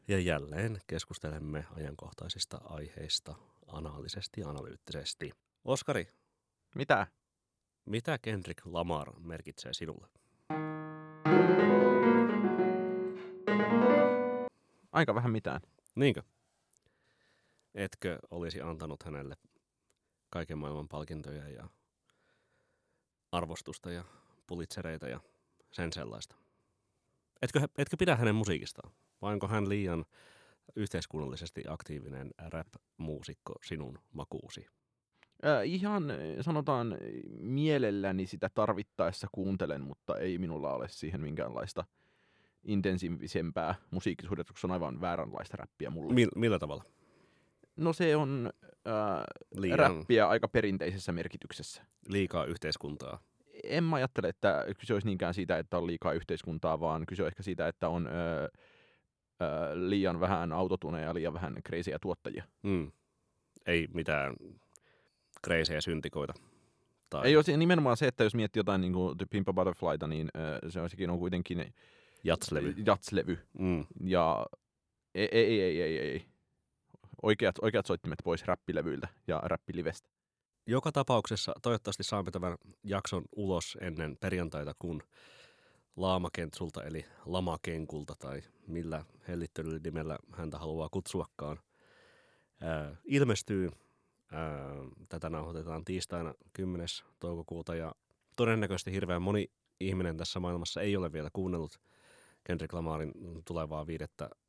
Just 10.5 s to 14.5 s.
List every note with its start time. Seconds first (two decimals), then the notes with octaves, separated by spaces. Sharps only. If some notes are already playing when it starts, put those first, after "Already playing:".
Already playing: D#3
11.25 D#3
11.31 F#3
11.36 F3
11.48 F#3
11.59 G#3
11.69 B3
11.81 B3
11.91 B3
12.03 A#3
12.15 A#3
12.29 G#3
12.44 F#3
12.58 F#3
13.47 G#3
13.59 G#3
13.70 A#3
13.81 B3
13.89 D4
13.97 B3